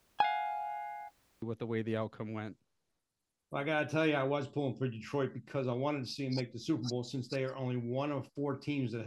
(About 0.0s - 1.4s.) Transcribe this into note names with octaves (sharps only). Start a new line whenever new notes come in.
F5 F#5 G#5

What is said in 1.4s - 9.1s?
with the way the outcome went. Well, I got to tell you, I was pulling for Detroit because I wanted to see them make the Super Bowl since they are only one of four teams that